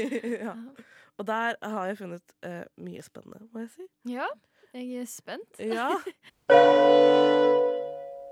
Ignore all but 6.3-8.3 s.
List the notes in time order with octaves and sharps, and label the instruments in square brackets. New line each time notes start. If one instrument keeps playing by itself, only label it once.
[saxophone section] D3 B3 B4 [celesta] C#5 F5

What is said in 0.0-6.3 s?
ja. Og der har jeg funnet uh, mye spennende, må jeg si. Ja, jeg er spent. Ja.